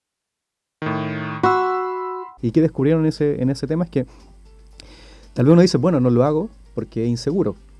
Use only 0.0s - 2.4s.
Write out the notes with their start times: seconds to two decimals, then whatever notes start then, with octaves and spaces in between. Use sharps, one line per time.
0.82 A2 D#3
1.43 F#4 B5 C6 E6